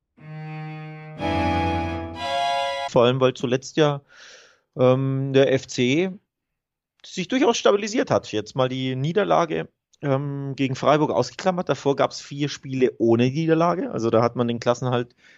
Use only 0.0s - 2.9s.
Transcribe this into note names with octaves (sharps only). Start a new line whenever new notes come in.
D#3
G1 F2 E3 B3 D4 G#5
C#5 F5 G#5 B5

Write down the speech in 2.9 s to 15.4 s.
Vor allem, weil zuletzt ja ähm, der FC sich durchaus stabilisiert hat. Jetzt mal die Niederlage ähm, gegen Freiburg ausgeklammert. Davor gab es vier Spiele ohne Niederlage. Also da hat man den Klassenhalt